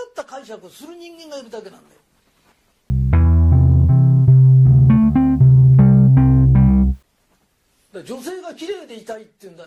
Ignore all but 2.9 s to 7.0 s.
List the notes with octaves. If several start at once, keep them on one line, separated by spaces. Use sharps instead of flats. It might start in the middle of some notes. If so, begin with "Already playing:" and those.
Already playing: C2
E2 E3
C3
C3
C3
D2
A3
D2
C4
C3
C3 G3
C2 C4
C2 G3